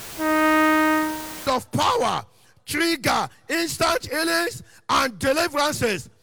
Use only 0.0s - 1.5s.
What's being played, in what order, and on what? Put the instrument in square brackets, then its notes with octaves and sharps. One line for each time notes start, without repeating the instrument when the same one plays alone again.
[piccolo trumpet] D#4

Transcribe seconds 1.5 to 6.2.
of power trigger instant healings and deliverances